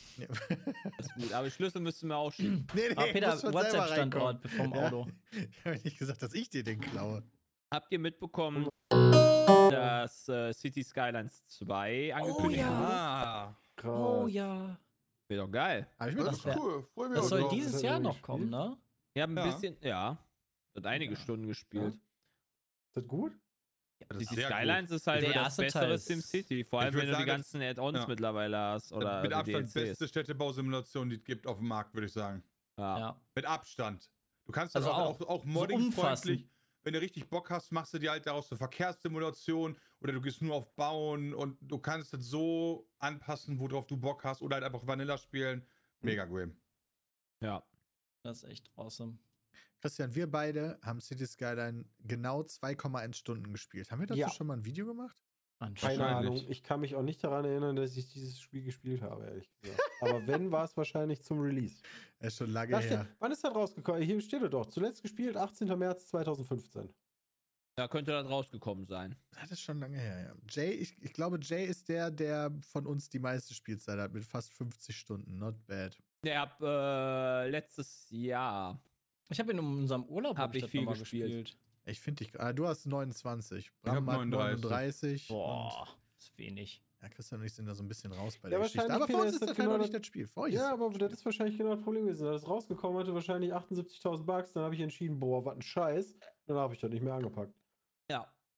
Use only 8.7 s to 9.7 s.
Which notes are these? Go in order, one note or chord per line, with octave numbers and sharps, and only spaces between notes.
B1
D#4
G3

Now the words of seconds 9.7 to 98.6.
dass äh, City Skylines 2 angekündigt ja. wurde? Ah. krass. Oh ja. Wäre doch geil. Ich Das wär- cool. Freu mich Das soll drauf. dieses hat Jahr noch kommen, ne? Ich habe ein Ja. bisschen, ja. Hat einige Ja. Stunden gespielt. Ist das gut? Das sehr Skylines ist halt Der das erste bessere Teil ist- SimCity. Vor allem, wenn du die ganzen Add-ons ja. mittlerweile hast. gut. Oder Mit die Abstand DLCs. beste Städtebausimulation, die es gibt auf dem Markt, würde ich sagen. Ja. Ja. Mit Abstand. Du kannst das Also auch, auch auch, auch so modding-freundlich. umfassend. wenn du richtig Bock hast, machst du dir halt daraus eine Verkehrssimulation oder du gehst nur auf Bauen und du kannst es so anpassen, worauf du Bock hast oder halt einfach Vanilla spielen. Mega Game. ja. Das ist echt awesome. Christian, wir beide haben City Skyline genau 2,1 Stunden gespielt. Haben wir dazu Ja. schon mal ein Video gemacht? Keine. Ahnung. Ich kann mich auch nicht daran erinnern, dass ich dieses Spiel gespielt habe, ehrlich gesagt. Aber wenn, war es wahrscheinlich zum Release. Das ist schon lange Da her. steht, wann ist das rausgekommen? Hier steht es doch. Zuletzt gespielt, 18. März 2015. Da könnte das rausgekommen sein. Das ist schon lange her, ja. Jay, ich, ich glaube, Jay ist der, der von uns die meiste Spielzeit hat, mit fast 50 Stunden. Not bad. Ich hab äh, letztes Jahr. Ich habe in unserem Urlaub Hab ich das viel mal gespielt. Ich finde dich. Ah, du hast 29. hab Bram hat 39. 39. Und, Boah, ist wenig. ja, Christian und ich sind da so ein bisschen raus bei Ja, der Geschichte. Aber für uns ist das das halt genau noch nicht das- das Spiel. Für euch Ja, aber das das ist wahrscheinlich genau das Problem gewesen. Da ist rausgekommen, hatte wahrscheinlich 78.000 Bucks. Dann habe ich entschieden, boah, was ein Scheiß. Dann habe ich das nicht mehr angepackt. Ja.